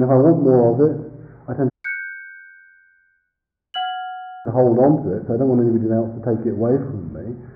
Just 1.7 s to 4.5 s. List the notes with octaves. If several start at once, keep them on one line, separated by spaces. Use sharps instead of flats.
F#6 G6 C#7
F#5 F6 G#6 F#7